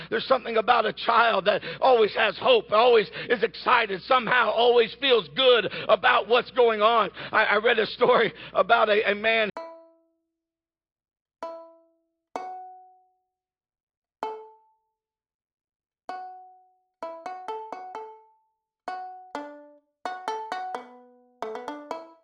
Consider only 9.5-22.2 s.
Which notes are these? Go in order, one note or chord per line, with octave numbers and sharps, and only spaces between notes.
E4
E4
F#4
A4
F#4
E4
F#4
A4
F#4
A4
F#4
D4
F#4
A4
F#4
B3
A3
B3
D4
E4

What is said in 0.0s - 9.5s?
There's something about a child that always has hope, always is excited, somehow always feels good about what's going on. I, I read a story about a, a, man.